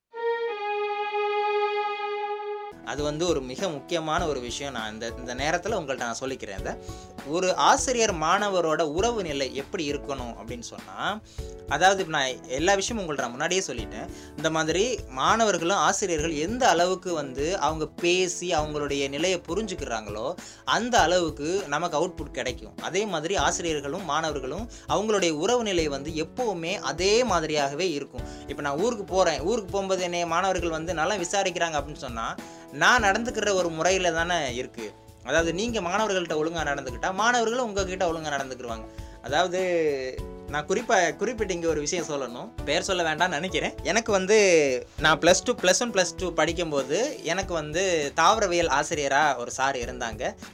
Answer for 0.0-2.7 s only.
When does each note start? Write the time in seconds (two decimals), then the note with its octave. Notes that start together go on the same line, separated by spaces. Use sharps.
0.17 A#4
0.57 G#4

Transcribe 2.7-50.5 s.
அது வந்து ஒரு மிக முக்கியமான ஒரு விஷயம். நான் இந்த இந்த நேரத்தில் உங்கள்கிட்ட நான் சொல்லிக்கிறேன் இந்த ஒரு ஆசிரியர் மாணவரோட உறவு நிலை எப்படி இருக்கணும் அப்படின்னு சொன்னால் அதாவது இப்போ நான் எல்லா விஷயமும் உங்கள்கிட்ட நான் முன்னாடியே சொல்லிட்டேன். இந்த மாதிரி மாணவர்களும் ஆசிரியர்கள் எந்த அளவுக்கு வந்து அவங்க பேசி அவங்களுடைய நிலையை புரிஞ்சுக்கிறாங்களோ அந்த அளவுக்கு நமக்கு அவுட்புட் கிடைக்கும். அதே மாதிரி ஆசிரியர்களும் மாணவர்களும் அவங்களுடைய உறவு நிலை வந்து எப்போவுமே அதே மாதிரியாகவே இருக்கும். இப்போ நான் ஊருக்கு போகிறேன் ஊருக்கு போகும்போது என்னை மாணவர்கள் வந்து நல்லா விசாரிக்கிறாங்க அப்படின்னு சொன்னால் நான் நடந்துக்கிற ஒரு முறையில் தானே இருக்குது அதாவது நீங்கள் மாணவர்கள்ட்ட ஒழுங்காக நடந்துக்கிட்டால் மாணவர்களும் உங்ககிட்ட ஒழுங்காக நடந்துக்கிடுவாங்க அதாவது நான் குறிப்பாக குறிப்பிட்டு இங்கே ஒரு விஷயம் சொல்லணும். பேர் சொல்ல வேண்டாம்னு நினைக்கிறேன். எனக்கு வந்து நான் plus two plus one plus two படிக்கும்போது எனக்கு வந்து தாவரவியல் ஆசிரியராக ஒரு சார் இருந்தாங்க.